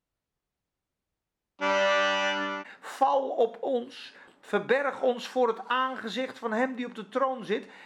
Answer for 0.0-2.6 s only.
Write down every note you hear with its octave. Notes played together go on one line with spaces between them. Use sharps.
G3 D4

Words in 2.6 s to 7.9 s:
Val op ons, verberg ons voor het aangezicht van hem die op de troon zit